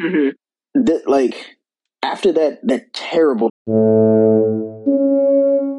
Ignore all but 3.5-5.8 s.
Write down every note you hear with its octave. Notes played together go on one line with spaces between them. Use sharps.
A2
C#4